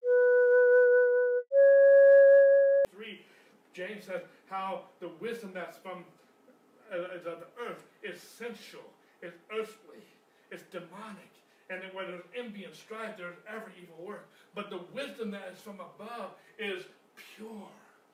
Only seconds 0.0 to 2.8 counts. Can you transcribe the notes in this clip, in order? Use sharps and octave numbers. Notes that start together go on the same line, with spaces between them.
B4
C#5